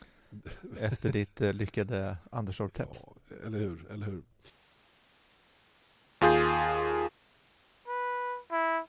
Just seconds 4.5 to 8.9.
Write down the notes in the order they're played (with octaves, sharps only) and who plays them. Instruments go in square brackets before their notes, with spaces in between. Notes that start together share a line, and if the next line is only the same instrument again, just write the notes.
[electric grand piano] D#2 F4 G#4 G6
[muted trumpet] B4
E4